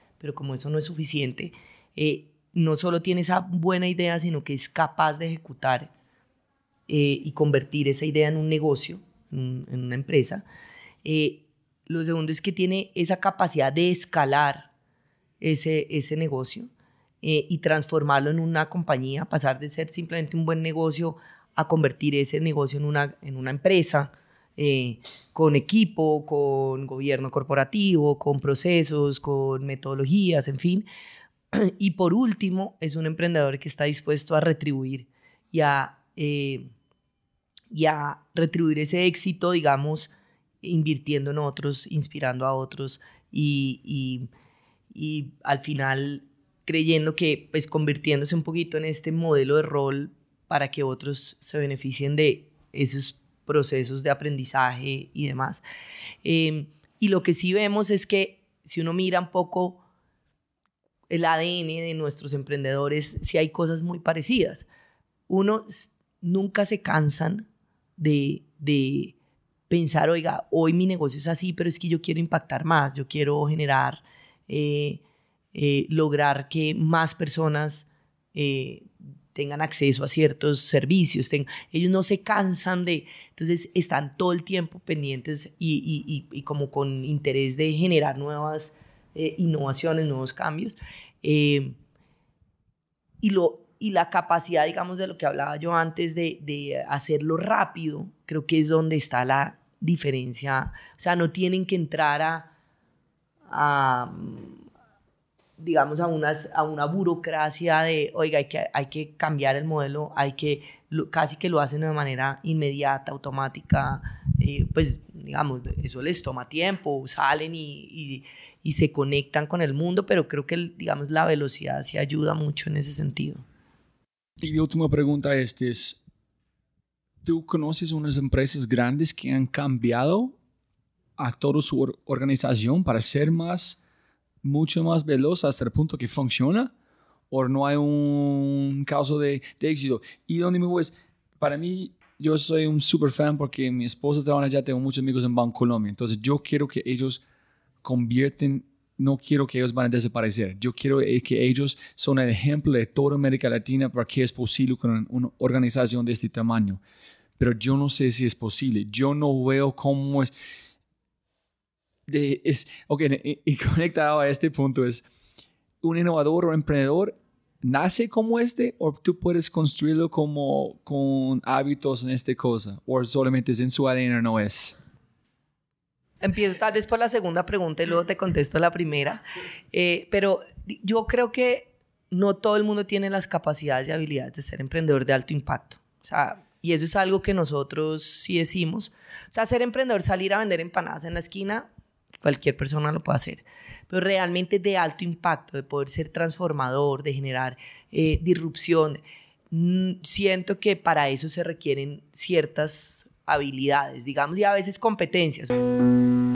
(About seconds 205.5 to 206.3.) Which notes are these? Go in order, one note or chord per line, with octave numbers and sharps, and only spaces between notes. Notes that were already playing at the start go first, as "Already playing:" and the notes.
Already playing: B2 B3
B2